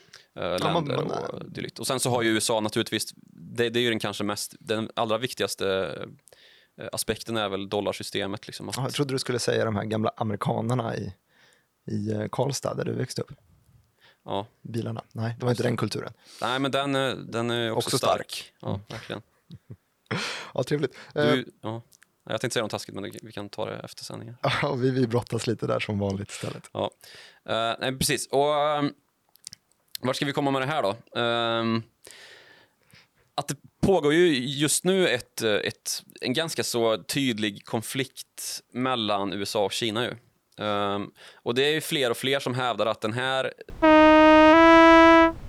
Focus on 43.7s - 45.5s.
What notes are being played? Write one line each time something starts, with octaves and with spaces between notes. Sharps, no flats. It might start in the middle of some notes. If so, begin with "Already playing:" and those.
D#4
E4